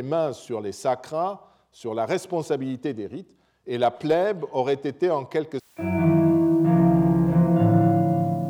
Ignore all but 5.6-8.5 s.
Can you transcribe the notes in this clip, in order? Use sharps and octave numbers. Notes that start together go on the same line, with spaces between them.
F#2 E4 D7
D#3 E3 A#3 E4
C#2 E3 F3 A#3
E3 A#3 C4
A2 D3 F5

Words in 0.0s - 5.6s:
mains sur les sacras, sur la responsabilité des rites, et la plèbe aurait été en quelque